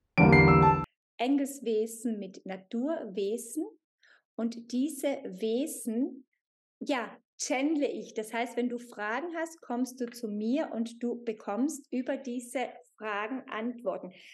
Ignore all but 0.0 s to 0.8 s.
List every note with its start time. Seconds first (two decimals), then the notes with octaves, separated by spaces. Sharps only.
0.18 E2 D3 G3 A#3 D7
0.33 C7
0.48 E6
0.62 A5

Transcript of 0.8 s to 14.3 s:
Engelswesen, mit Naturwesen. Und diese Wesen, ja, channele ich. Das heißt, wenn du Fragen hast, kommst du zu mir und du bekommst über diese Fragen Antworten.